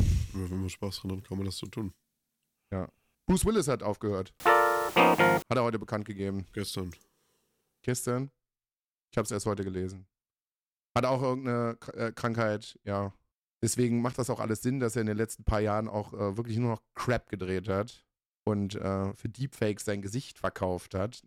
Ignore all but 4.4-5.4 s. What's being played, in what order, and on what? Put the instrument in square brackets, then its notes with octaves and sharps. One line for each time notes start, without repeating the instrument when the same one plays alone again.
[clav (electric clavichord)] F4 A4 A#4 D5
F3 A#3 B3 C#4 D#4
G#1 F3 A#4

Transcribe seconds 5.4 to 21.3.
Hat er heute bekannt gegeben. Gestern. Gestern? Ich habe es erst heute gelesen. Hat auch irgendeine äh, Krankheit, ja. Deswegen macht das auch alles Sinn, dass er in den letzten paar Jahren auch äh, wirklich nur noch Crap gedreht hat und äh, für Deepfakes sein Gesicht verkauft hat.